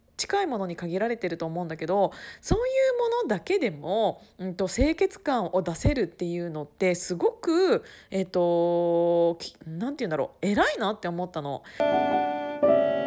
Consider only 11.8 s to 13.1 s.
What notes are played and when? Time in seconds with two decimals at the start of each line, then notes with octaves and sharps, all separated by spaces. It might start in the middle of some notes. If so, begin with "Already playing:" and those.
Already playing: D4 D5 E5
11.92 F#5
12.11 F#5
12.63 D5
12.68 C#4 E5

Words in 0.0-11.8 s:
近いものに限られてると思うんだけどそういうものだけでも、うんと、清潔感を出せるっていうのってすごくえっ、ー、と何て言うんだろう偉いなって思ったの。